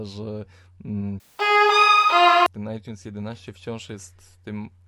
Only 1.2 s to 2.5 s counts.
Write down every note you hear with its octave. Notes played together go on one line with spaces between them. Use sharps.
G#4
D#6
F4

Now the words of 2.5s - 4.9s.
ten iTunes 11 wciąż jest tym